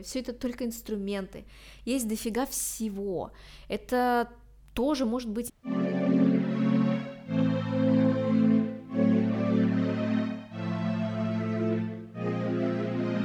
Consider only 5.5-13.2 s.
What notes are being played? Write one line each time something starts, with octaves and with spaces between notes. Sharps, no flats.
C#3 F#3 A3 C4 D5
C#5
A2 E3 A3 C4 C5
A2 F#3 A3 C4 C#5
D5
D#5
A2 F3 A3 E5
A#2 F3 G#3 C4 D#5
E5
D#5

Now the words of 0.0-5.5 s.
все это только инструменты. Есть дофига всего. Это тоже может быть